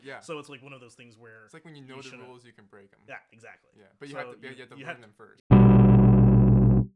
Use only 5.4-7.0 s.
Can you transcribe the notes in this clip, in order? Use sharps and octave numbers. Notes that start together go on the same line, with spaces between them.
A#1 B2 G3